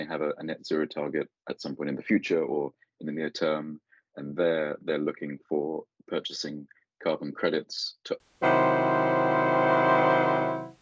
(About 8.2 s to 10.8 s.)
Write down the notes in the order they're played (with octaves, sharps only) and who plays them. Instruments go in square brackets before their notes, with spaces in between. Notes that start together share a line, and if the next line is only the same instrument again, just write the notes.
[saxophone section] C3 D#3 F#3 E4 C5 F#5